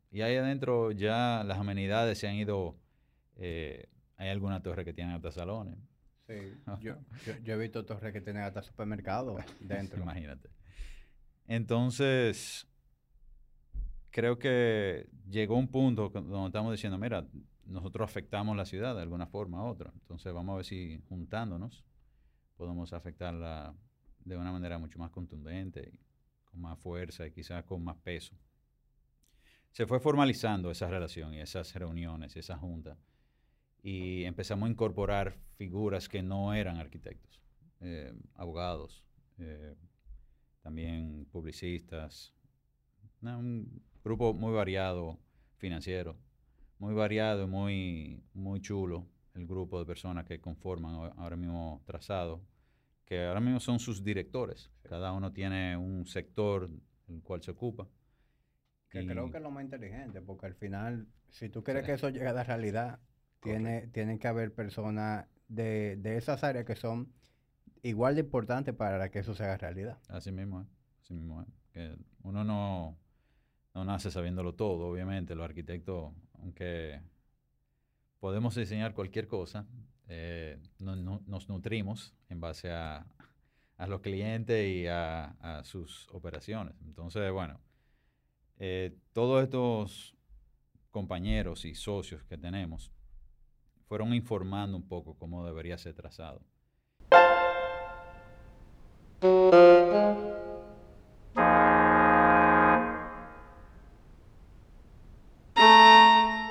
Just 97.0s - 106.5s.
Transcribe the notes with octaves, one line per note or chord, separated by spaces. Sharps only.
C5 F5 A5
F#3
F3
G#3
D#2 F3 D#4 G#4
A3 A#5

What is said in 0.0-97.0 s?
Y ahí adentro ya las amenidades se han ido, eh, hay alguna torre que tiene hasta salones. Sí, yo, yo, he visto torres que tienen hasta supermercados dentro. Imagínate. Entonces, creo que llegó un punto donde estamos diciendo, mira, nosotros afectamos la ciudad de alguna forma u otra. Entonces vamos a ver si juntándonos podemos afectarla de una manera mucho más contundente, con más fuerza y quizás con más peso. Se fue formalizando esa relación y esas reuniones esa junta. Y empezamos a incorporar figuras que no eran arquitectos, eh, abogados, eh, también publicistas, un grupo muy variado financiero, muy variado y muy, muy chulo el grupo de personas que conforman ahora mismo Trazado, que ahora mismo son sus directores. Cada uno tiene un sector el cual se ocupa. Que creo que es lo más inteligente, porque al final, si tú quieres que eso llegue a la realidad, tiene, tienen que haber personas de, de, esas áreas que son igual de importantes para que eso se haga realidad. Así mismo, así mismo. Que uno no, no nace sabiéndolo todo, obviamente. Los arquitectos, aunque podemos diseñar cualquier cosa, eh, nos nutrimos en base a, los clientes y a, sus operaciones. Entonces, bueno, eh, todos estos compañeros y socios que tenemos fueron informando un poco cómo debería ser trazado.